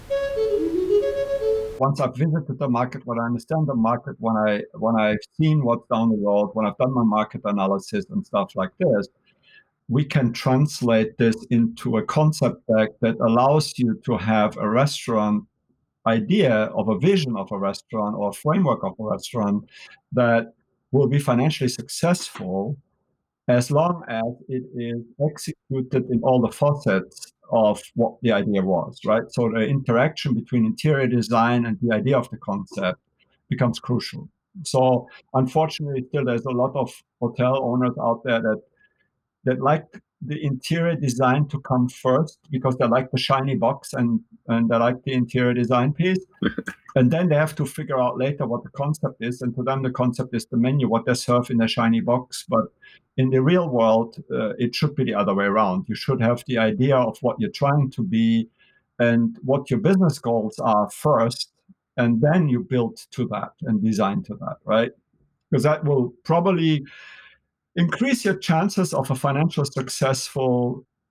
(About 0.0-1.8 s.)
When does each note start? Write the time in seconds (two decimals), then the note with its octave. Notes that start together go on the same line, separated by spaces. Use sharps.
0.10 C#5
0.36 A4
0.49 G#4
0.58 D#4
0.62 E4
0.75 F#4
0.89 G#4
1.01 C#5
1.14 C#5
1.27 C#5
1.40 A4